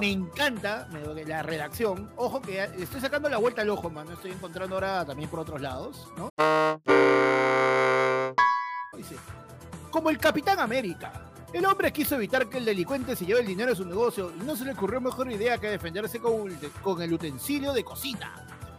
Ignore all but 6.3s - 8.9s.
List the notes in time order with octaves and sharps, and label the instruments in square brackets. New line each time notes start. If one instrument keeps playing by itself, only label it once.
[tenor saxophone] D#3
[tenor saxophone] C3 [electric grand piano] D4 G4 A#4
[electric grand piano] B5 C#6 G#6